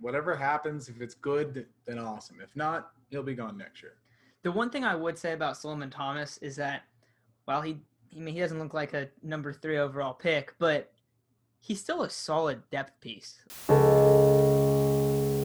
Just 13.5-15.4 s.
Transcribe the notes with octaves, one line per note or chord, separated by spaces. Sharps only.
C#2 A4